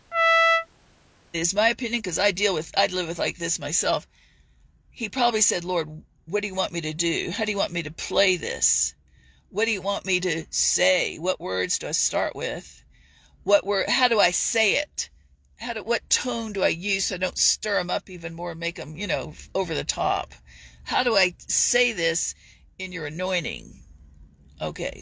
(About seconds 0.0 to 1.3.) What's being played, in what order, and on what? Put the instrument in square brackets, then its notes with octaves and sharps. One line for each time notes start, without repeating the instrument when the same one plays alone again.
[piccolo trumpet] E5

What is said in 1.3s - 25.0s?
is my opinion because I deal with, I live with like this myself. He probably said, Lord, what do you want me to do? How do you want me to play this? What do you want me to say? What words do I start with? What word? How do I say it? How do, what tone do I use so I don't stir them up even more, and make them, you know, over the top? How do I say this in your anointing? Okay,